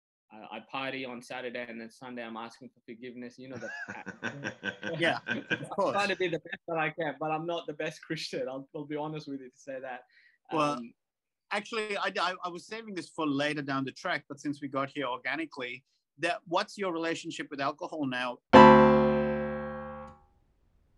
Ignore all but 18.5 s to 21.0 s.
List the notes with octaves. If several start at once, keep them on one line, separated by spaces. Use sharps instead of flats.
D2 C4 A5 B5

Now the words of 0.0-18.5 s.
I, I, party on Saturday and then Sunday I'm asking for forgiveness. You know the yeah, of course. I'm trying to be the best that I can, but I'm not the best Christian. I'll, I'll be honest with you to say that. Well, um, actually, I, I, I was saving this for later down the track, but since we got here organically, that what's your relationship with alcohol now?